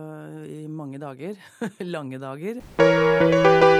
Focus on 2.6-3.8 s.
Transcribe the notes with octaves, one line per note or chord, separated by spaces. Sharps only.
E3 A#4 C#5
E3 B4
C#5
G4 B4
G4 B4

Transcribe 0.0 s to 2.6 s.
i mange dager. Lange dager.